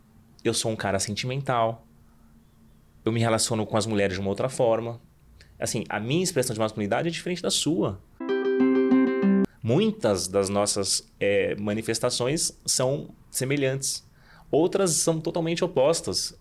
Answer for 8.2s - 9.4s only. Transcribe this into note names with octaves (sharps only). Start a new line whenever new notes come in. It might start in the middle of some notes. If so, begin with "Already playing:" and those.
Already playing: C4 E4
G4
G4
C4
G4
C4
C4
G3